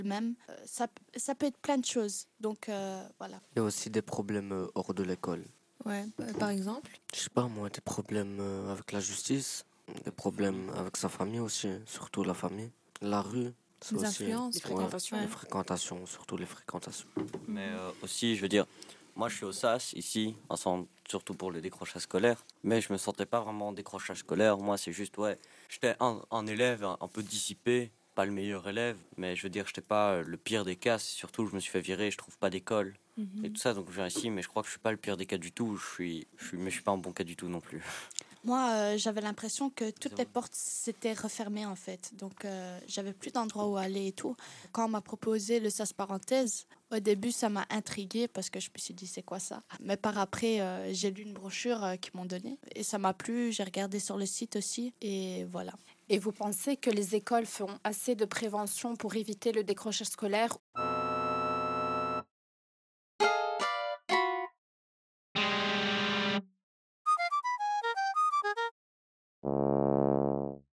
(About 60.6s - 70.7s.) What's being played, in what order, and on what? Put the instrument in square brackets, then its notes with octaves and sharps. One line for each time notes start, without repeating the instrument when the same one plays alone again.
[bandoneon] F2 B2 E6
[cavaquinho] G#4 A4 D#5 F5
B4 D5 F5
F4 F#4 B5
[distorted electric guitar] G3 G#3
[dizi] D#6
F5
D6
B5
G#5
A#4
G5
D#6
D6
G#4
A#4
[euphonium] C#2